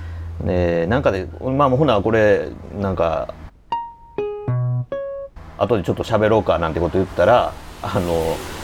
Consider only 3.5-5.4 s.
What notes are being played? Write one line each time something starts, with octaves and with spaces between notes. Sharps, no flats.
A#5
G#4
B2
C#5